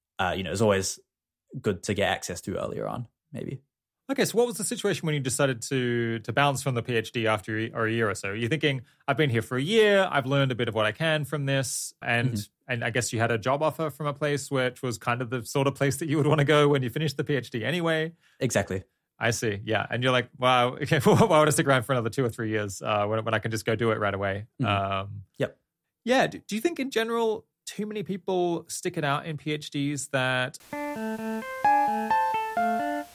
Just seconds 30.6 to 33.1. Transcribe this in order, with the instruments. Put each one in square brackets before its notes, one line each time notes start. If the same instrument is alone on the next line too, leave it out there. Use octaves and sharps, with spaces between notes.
[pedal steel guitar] D4
A3
A3
C5
[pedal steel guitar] D4 [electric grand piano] G#5
[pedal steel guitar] A3
[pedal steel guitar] C5 [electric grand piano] A5
[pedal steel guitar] A4
[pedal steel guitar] A3 [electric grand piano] F5
[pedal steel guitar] D4